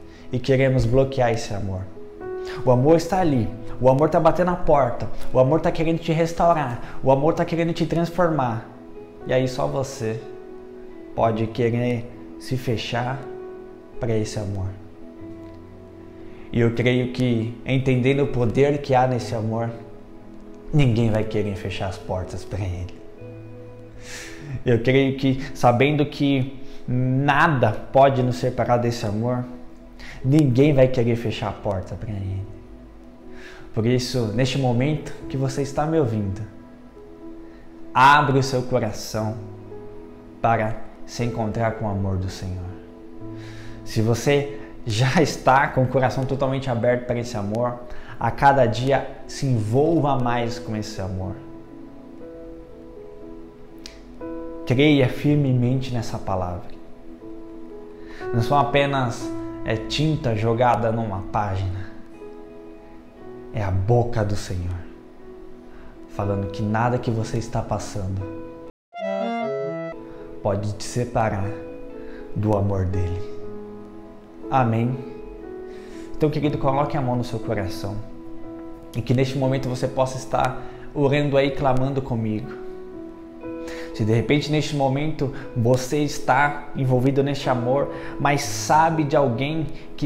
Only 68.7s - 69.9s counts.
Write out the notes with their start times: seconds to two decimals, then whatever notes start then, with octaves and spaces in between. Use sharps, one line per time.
68.95 F5
69.01 G3 E5
69.20 A#3 F5
69.41 C#3 E5
69.60 E3